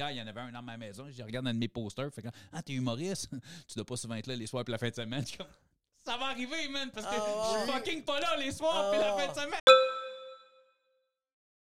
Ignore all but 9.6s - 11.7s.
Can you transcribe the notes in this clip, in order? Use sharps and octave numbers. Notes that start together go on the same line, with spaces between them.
C5 E6 D#7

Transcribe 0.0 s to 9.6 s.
hier, il y en avait un dans ma maison, je regarde un de mes posters, fait comme, ah, t'es humoriste, tu dois pas souvent être là les soirs puis la fin de semaine, ça va arriver, man, parce que Ah, je suis fucking pas là les soirs Ah, puis la fin de semaine.